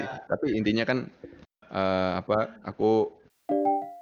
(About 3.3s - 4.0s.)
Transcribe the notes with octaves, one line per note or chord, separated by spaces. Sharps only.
D4 G4 D5 F5
G5
F5